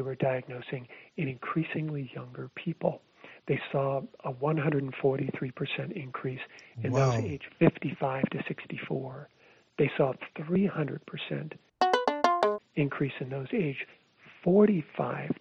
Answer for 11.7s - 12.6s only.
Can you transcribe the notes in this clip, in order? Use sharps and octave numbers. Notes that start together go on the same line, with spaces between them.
F#4
B4
D4
F4
G#3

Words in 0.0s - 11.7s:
were diagnosing in increasingly younger people. They saw a 143% increase in wow. those age 55 to 64. They saw a 300%